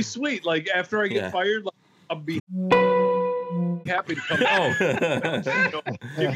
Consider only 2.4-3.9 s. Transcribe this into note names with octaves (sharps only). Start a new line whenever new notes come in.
F#3
B4
F3